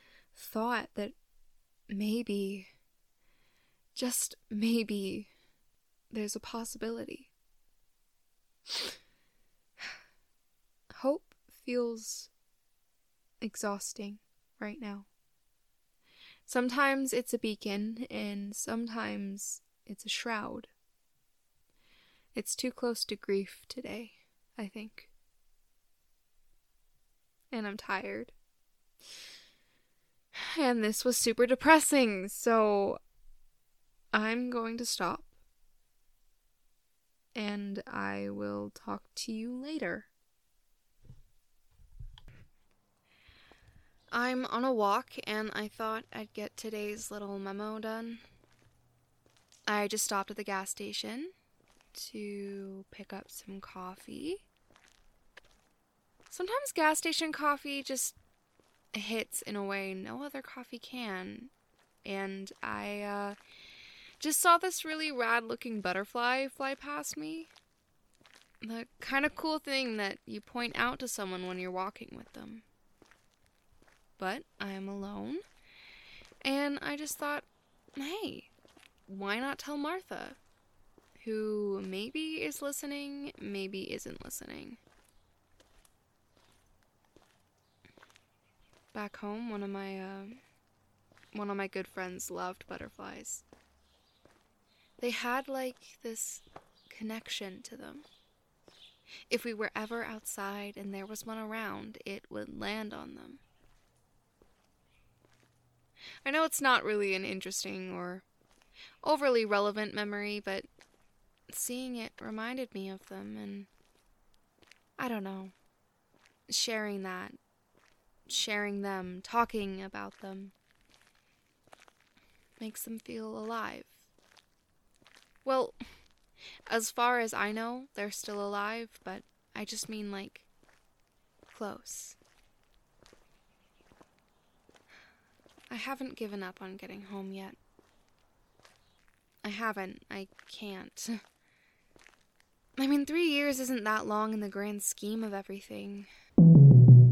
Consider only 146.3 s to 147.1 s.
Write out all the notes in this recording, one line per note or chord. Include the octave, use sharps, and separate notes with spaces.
E3
C#3
B2
B2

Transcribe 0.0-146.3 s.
thought that maybe just maybe there's a possibility hope feels exhausting right now sometimes it's a beacon and sometimes it's a shroud. It's too close to grief today, I think. And I'm tired. And this was super depressing, so I'm going to stop. And I will talk to you later. I'm on a walk, and I thought I'd get today's little memo done. I just stopped at the gas station to pick up some coffee. Sometimes gas station coffee just hits in a way no other coffee can. And I uh, just saw this really rad looking butterfly fly past me. The kind of cool thing that you point out to someone when you're walking with them. But I am alone. And I just thought, hey, why not tell Martha, who maybe is listening, maybe isn't listening. Back home, one of my uh, one of my good friends loved butterflies. They had like this connection to them. If we were ever outside and there was one around, it would land on them. I know it's not really an interesting or overly relevant memory, but seeing it reminded me of them, and I don't know. Sharing that, sharing them, talking about them, makes them feel alive. Well, as far as I know, they're still alive, but I just mean like close. Haven't given up on getting home yet. I haven't. I can't. I mean, three years isn't that long in the grand scheme of everything,